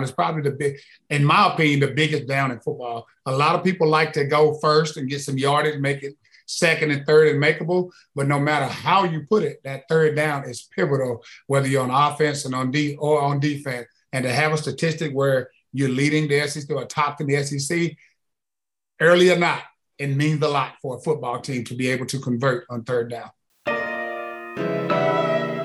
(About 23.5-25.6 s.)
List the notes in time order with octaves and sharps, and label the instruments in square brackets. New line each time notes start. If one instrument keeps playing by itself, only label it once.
[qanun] A#3 C6 [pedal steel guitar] F4 D#5 [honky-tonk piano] A#4 D5
[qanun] C#3 E3 G#3 [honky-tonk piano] F3 [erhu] E5
[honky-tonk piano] E3 D4 [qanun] G4 A5 [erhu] E5 [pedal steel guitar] F#5 B5 E6
[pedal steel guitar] A#3